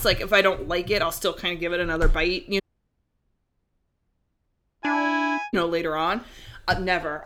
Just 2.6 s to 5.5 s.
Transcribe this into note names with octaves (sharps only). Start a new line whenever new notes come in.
D4 E4 G#5